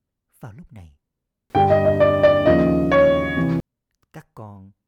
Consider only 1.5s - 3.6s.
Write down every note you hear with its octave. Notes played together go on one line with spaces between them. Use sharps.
G2 D3 G3 G5
D#5
D#5
D5
D5
D#2 C#3 F3 D#5
C#5
C3 E3